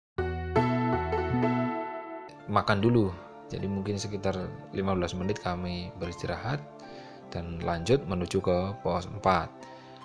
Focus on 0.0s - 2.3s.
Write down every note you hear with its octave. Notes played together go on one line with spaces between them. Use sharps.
E2 F#4
B2 B3 E4 A4
E2 F#4
A4
F#4
B2 B3
E4 A4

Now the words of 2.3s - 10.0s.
makan dulu. Jadi mungkin sekitar 15 menit kami beristirahat dan lanjut menuju ke pos 4